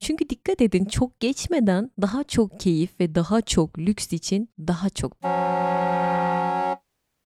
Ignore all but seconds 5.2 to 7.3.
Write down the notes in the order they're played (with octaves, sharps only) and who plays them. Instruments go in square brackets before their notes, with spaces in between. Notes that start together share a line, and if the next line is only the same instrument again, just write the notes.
[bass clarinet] F3 [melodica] F#3 C#4